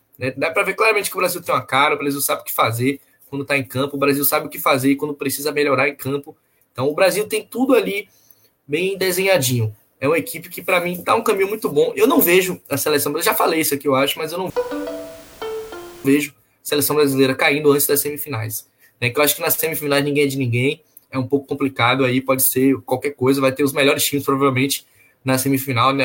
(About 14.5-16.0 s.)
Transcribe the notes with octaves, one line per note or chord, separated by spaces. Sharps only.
B4
D4
E5
A4
F4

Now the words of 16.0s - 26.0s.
vejo a seleção brasileira caindo antes das semifinais. Né? Que eu acho que nas semifinais ninguém é de ninguém, é um pouco complicado aí, pode ser qualquer coisa, vai ter os melhores times, provavelmente, na semifinal, né?